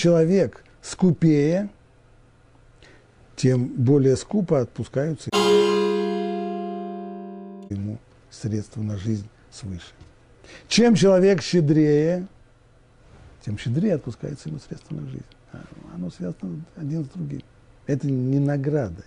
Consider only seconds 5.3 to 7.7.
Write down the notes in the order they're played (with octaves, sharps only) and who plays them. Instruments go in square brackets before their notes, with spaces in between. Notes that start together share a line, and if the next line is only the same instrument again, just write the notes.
[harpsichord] G3 F4 G#4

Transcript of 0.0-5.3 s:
человек скупее, тем более скупо отпускаются